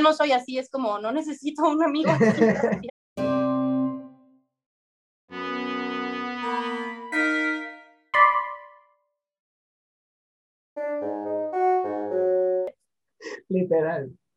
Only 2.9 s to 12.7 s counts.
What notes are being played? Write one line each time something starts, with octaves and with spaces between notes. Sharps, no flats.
C3 C4 D5
F#2 B3 B4
A#3 B5
D#4 A#4 F5 B6
D5 B5 C6
D4
G#2
D#4
F#4
G#2
F#3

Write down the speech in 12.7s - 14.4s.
Literal.